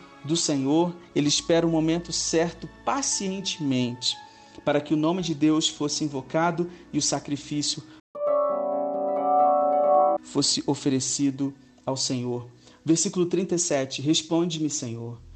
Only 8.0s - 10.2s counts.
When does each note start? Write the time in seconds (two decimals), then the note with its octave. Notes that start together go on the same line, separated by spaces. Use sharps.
8.15 D5
8.26 C#3 C#5 E5
8.49 G3 B3
8.72 C#3
8.93 G3 B3
9.08 E5
9.16 C#3 D5 F#5
9.38 G3 B3 C#5 E5
9.61 C#3
9.72 D5 F#5
9.83 G3 B3 C#5 E5
9.94 E4 G4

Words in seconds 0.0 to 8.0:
do Senhor, ele espera o momento certo pacientemente, para que o nome de Deus fosse invocado e o sacrifício